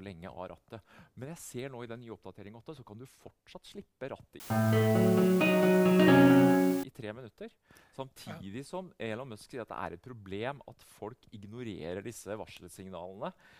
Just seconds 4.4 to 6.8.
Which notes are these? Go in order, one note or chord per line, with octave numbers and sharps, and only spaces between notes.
A2
A3
F#3
F#3
F#3 D#4
F#3
F#3
D#4
C3 C#4
F#3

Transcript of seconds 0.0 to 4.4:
lenge av rattet. Men jeg ser nå i den nye oppdateringen 8, så kan du fortsatt slippe rattet